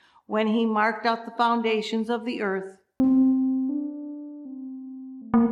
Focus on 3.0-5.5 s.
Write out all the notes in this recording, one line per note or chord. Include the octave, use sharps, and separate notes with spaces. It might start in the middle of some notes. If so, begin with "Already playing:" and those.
Already playing: C4
D4
C4
A3
A#3